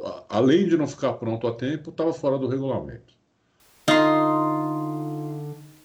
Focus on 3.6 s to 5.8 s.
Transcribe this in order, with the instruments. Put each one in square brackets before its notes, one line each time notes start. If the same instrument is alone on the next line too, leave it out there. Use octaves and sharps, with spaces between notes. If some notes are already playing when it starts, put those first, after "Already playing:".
[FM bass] D3 [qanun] D#4 [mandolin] F4 C6